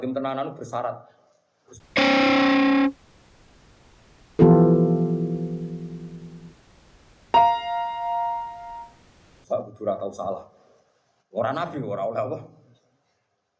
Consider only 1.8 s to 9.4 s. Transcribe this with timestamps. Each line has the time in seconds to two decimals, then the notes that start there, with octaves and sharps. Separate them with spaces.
1.97 C#4 C5 C#5
4.39 E3 F3 B3 F4 G4 A4
7.34 F5 A#5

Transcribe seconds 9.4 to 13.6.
Pak kudu salah. Ora nabi ora oleh apa.